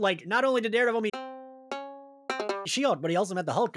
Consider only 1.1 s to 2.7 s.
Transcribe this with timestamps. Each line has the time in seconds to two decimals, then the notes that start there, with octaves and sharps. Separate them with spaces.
1.13 C4
1.71 C#4
2.30 C4
2.40 G#3
2.49 G3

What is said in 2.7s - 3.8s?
Shield, but he also met the Hulk